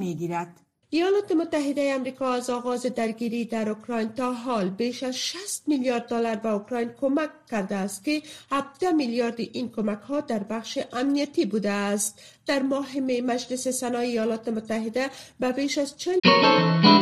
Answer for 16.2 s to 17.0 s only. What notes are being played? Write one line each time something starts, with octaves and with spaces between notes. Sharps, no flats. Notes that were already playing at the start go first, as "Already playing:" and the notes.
F#3 B3 A#4 C#5
C#4 D#4 A4 C5 C#5
E3
G#3 B3 D4 E4 G4